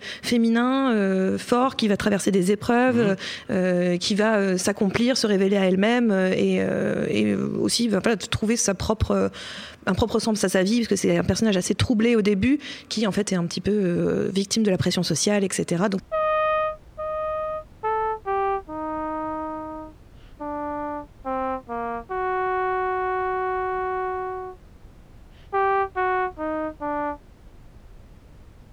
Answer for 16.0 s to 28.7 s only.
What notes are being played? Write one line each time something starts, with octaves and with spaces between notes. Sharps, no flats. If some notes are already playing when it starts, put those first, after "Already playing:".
D#5
D#5
A4
G4
D#4
D4
C4
A#3
F#4
G4
F#4
D#4
D4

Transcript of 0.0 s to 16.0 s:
féminin euh, fort qui va traverser des épreuves euh, qui va s'accomplir se révéler à elle-même et, euh, et aussi voilà, trouver euh, un propre sens à sa vie parce que c'est un personnage assez troublé au début qui en fait est un petit peu euh, victime de la pression sociale etc donc